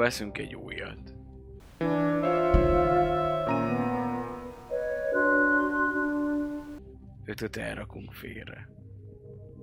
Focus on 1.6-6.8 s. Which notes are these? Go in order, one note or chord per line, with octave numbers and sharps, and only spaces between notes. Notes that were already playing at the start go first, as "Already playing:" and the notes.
E3 D4
F4 C5 C#5 E5
D#3
A#2 C#4 A#5 D#7
B3
B4 C#5 D#5
D4 F#4 C6 F#6
D4